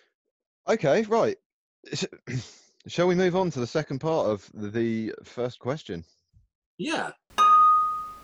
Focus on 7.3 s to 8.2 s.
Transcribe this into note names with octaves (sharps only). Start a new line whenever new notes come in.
D#6